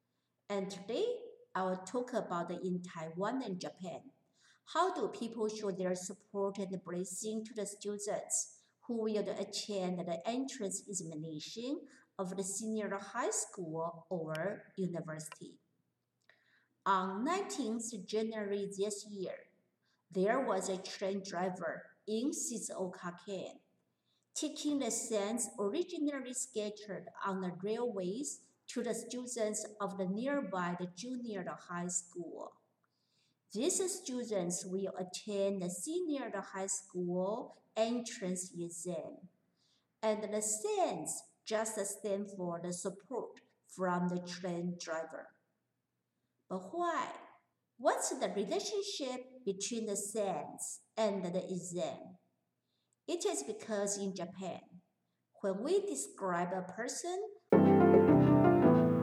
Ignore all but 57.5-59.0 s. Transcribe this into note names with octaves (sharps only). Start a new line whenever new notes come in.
G2 E3 A3 C4 A4
G4
F4
A4
E2 C3 G3 D4
D4
F4
A2 E3 B3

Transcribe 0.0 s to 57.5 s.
And today, I will talk about in Taiwan and Japan. How do people show their support and blessing to the students who will attend the entrance examination of the senior high school or university? On 19th January this year, there was a train driver in Shizuoka taking lessons originally scheduled on the railways to the students of the nearby the junior high school. These students will attend the senior high school entrance exam, and the SENS just stand for the support from the train driver. But why? What's the relationship between the SENS and the exam? It is because in Japan, when we describe a person